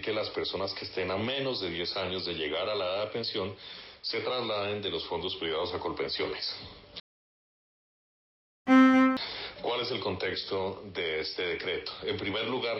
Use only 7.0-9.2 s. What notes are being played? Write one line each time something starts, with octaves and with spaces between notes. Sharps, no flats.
C4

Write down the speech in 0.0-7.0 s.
que las personas que estén a menos de 10 años de llegar a la edad de pensión se trasladen de los fondos privados a colpensiones.